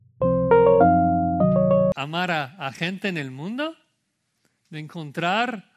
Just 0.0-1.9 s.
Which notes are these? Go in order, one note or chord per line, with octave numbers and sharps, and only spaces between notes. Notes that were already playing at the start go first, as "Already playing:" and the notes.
C#2 C3 F3 C4 C5
A#4
C#5
F#2 F3 C4 D#4 F5
C#2 C3 D#3 F#3 D#5
C#5
C#5